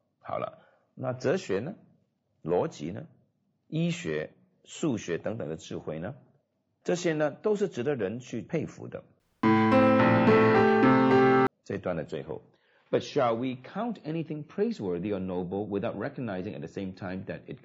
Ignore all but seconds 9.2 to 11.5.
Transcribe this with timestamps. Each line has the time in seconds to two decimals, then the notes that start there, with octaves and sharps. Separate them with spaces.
9.43 A2
9.72 C4
9.99 A#1
10.27 A3
10.55 G4
10.83 C3
11.11 G4